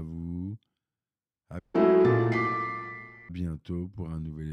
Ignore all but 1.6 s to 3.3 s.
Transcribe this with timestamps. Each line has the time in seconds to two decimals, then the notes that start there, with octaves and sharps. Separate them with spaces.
1.74 F#3 G#3 A3 E4 F#4
2.04 A#2 A#3 A6
2.32 D6 B6 C7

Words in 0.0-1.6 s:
vous. À